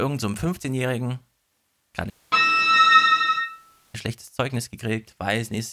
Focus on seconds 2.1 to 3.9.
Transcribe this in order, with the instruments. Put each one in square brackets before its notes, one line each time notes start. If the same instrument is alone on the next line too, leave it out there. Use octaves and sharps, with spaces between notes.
[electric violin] E6 A#6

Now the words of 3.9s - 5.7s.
ein schlechtes Zeugnis gekriegt, weiß, nächstes